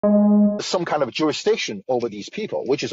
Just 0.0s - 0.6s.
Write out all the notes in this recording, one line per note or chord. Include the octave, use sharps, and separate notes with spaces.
G#3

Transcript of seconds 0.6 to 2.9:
some kind of jurisdiction over these people, which is